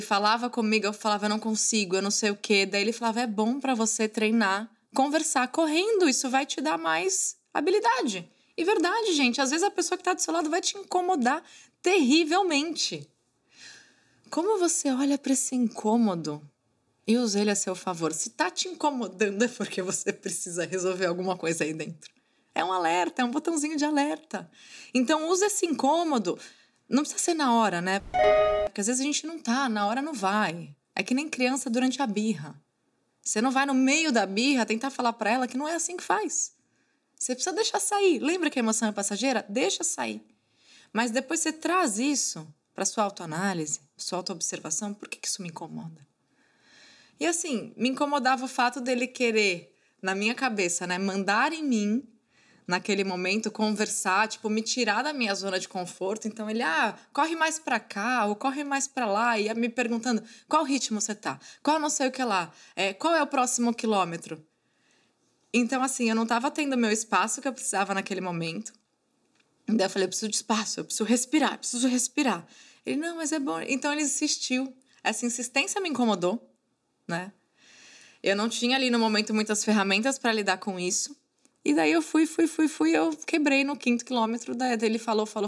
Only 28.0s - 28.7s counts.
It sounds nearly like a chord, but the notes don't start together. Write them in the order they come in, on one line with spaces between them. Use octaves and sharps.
F#5 D#5 G#4